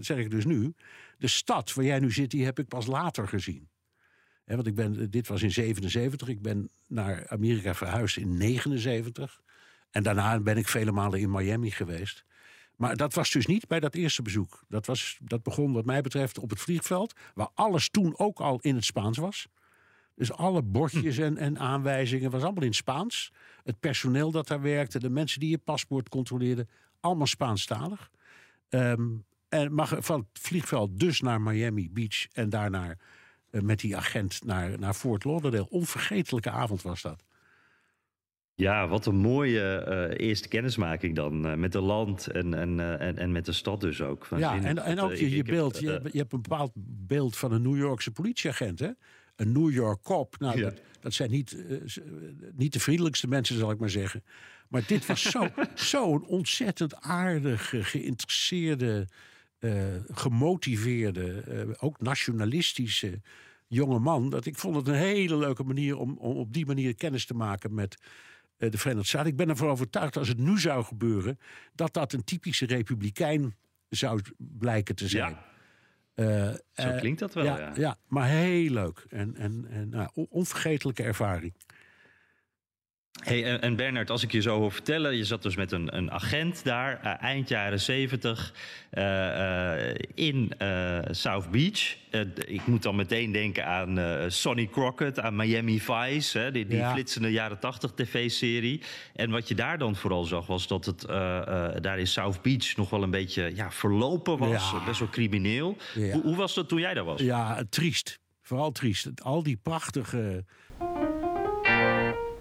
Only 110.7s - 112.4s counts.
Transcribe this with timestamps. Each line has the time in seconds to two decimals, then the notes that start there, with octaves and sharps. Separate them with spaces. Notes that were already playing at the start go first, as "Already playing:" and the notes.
110.81 F4
110.96 D4
111.01 D#4
111.23 F4
111.36 G4
111.45 G#4
111.65 A#2 G3 D4 G4 A#4
111.76 A#4
111.81 C5
111.97 A#4
112.12 A#4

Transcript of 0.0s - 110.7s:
zeg ik dus nu. De stad waar jij nu zit, die heb ik pas later gezien. He, want ik ben, dit was in 77. Ik ben naar Amerika verhuisd in 79. En daarna ben ik vele malen in Miami geweest. Maar dat was dus niet bij dat eerste bezoek. Dat, was, dat begon wat mij betreft op het vliegveld, waar alles toen ook al in het Spaans was. Dus alle bordjes en, en aanwijzingen was allemaal in Spaans. Het personeel dat daar werkte, de mensen die je paspoort controleerden, allemaal Spaanstalig. Um, en mag van het vliegveld dus naar Miami Beach en daarna uh, met die agent naar, naar Fort Lauderdale. Onvergetelijke avond was dat. Ja, wat een mooie uh, eerste kennismaking dan uh, met de land en, en, uh, en, en met de stad dus ook. Ja, en, en ook je, je beeld. Je, hebt een bepaald beeld van een New Yorkse politieagent, hè? Een New York cop. Nou, ja. dat, dat, zijn niet, niet de vriendelijkste mensen, zal ik maar zeggen. Maar dit was zo'n zo ontzettend aardige, geïnteresseerde, gemotiveerde, ook nationalistische jonge man. Dat ik vond het een hele leuke manier om, om op die manier kennis te maken met de Verenigde Staten. Ik ben ervan overtuigd als het nu zou gebeuren, dat dat een typische republikein zou blijken te zijn. Ja. Uh, Zo klinkt dat wel, ja. Ja, ja maar heel leuk. En, en, en nou, onvergetelijke ervaring. Hey, en Bernard, als ik je zo hoor vertellen, je zat dus met een, een agent daar, uh, eind jaren zeventig, uh, uh, in South Beach. ik moet dan meteen denken aan Sonny Crockett, aan Miami Vice, hè, die, die ja. flitsende jaren tachtig tv-serie. En wat je daar dan vooral zag, was dat het daar in South Beach nog wel een beetje ja, verlopen was, ja. best wel crimineel. Ja. Hoe, hoe was dat toen jij daar was? Ja, triest. Vooral triest. Al die prachtige